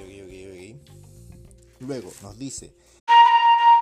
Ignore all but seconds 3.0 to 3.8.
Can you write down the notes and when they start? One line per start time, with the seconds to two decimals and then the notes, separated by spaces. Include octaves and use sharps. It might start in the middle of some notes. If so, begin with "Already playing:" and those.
3.09 A#5
3.25 B5
3.28 A#5
3.58 A#5